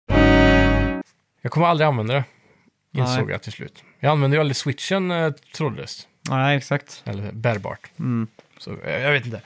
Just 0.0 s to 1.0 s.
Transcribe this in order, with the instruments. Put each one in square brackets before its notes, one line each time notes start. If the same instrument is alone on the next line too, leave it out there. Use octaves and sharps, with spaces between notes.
[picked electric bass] G1 G#2 [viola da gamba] F#3 C#4 D#4